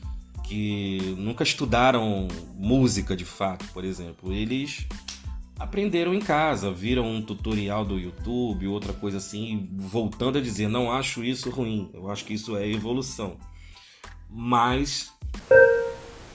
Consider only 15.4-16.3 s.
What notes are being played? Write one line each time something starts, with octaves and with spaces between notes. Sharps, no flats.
A#4 C5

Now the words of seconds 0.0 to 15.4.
que nunca estudaram música de fato, por exemplo. Eles aprenderam em casa, viram um tutorial do YouTube, outra coisa assim, voltando a dizer, não acho isso ruim, eu acho que isso é evolução. Mas